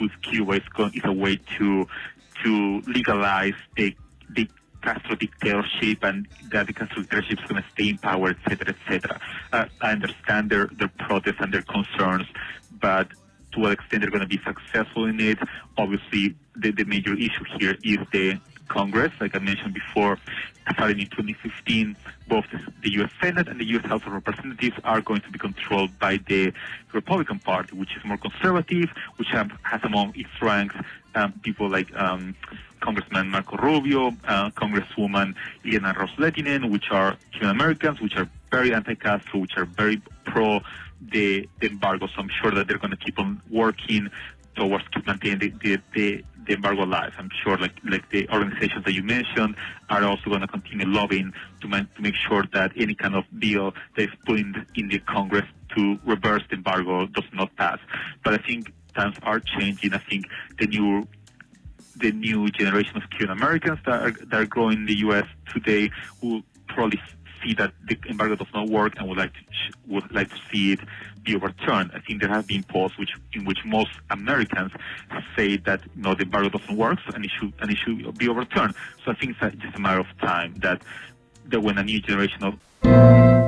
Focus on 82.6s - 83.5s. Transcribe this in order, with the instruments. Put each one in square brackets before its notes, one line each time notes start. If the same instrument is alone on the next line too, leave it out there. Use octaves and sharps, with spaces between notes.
[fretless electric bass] A#1 B3 [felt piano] A#2 [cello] C5 E5